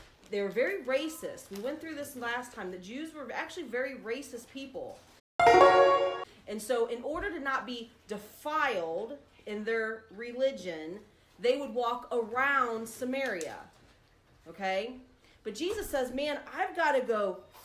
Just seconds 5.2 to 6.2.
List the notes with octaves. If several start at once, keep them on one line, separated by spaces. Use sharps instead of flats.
F5
A#4
F#4
C#5